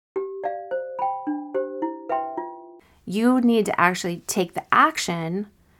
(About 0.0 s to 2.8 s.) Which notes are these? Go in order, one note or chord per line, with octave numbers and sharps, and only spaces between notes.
G4
D5 F5
C5
G5 B5
D4
G4 C5
E4
B4 E5 G5 C6
F4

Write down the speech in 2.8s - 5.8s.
You need to actually take the action